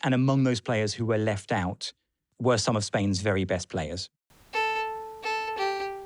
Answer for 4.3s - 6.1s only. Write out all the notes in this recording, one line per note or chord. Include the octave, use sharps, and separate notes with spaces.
A4
A4
G4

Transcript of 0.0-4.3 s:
And among those players who were left out were some of Spain's very best players.